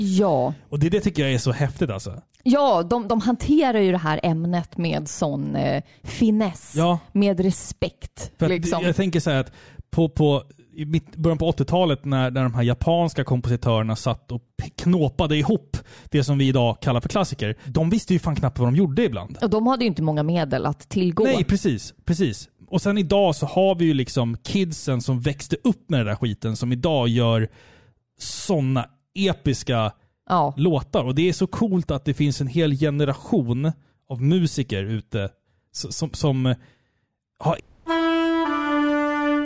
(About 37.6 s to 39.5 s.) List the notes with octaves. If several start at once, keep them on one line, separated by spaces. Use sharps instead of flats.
E4
D4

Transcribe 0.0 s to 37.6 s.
Ja, Och det, det tycker jag är så häftigt alltså. Ja de, de hanterar ju det här ämnet med sån eh, finess, Ja. med respekt. För liksom. Jag tänker så här att på, på, i mitt, början på 80-talet när, när de här japanska kompositörerna satt och knåpade ihop det som vi idag kallar för klassiker. De visste ju fan knappt vad de gjorde ibland. Och de hade ju inte många medel att tillgå. Nej, precis. Precis. Och sen idag så har vi ju liksom kidsen som växte upp med den där skiten som idag gör såna episka Ja. låtar. Och det är så coolt att det finns en hel generation av musiker ute som, som har